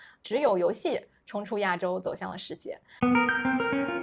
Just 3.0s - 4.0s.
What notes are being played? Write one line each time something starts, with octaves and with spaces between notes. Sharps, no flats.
B3
A#4
G6
C4
A#4
C#4
F4